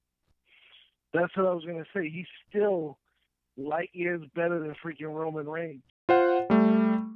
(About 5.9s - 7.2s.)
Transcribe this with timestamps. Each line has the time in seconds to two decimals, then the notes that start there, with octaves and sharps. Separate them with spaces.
6.09 F4 C5 F#5
6.50 G3 A3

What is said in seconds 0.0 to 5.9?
That's what I was gonna say. He's still light years better than freaking Roman Reigns.